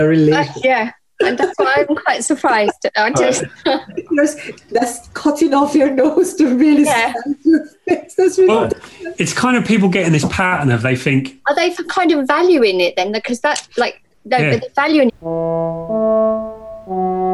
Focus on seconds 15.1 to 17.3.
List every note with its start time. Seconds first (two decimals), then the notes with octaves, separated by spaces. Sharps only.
15.23 E3
15.90 A3
16.89 F#3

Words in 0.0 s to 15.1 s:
a Uh, relationship. yeah, and that's why I'm quite surprised. I just Because that's cutting off your nose to really Yeah. stand your face. That's really Well, it's kind of people getting this pattern of they think, are they kind of valuing it then? Because that like no, Yeah. but they're valuing